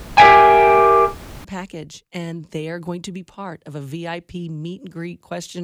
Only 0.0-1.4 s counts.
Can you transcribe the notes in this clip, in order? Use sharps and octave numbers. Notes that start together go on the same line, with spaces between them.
G4 A#4 C5 E5 G5 G#5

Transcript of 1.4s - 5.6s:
package, and they are going to be part of a VIP meet and greet question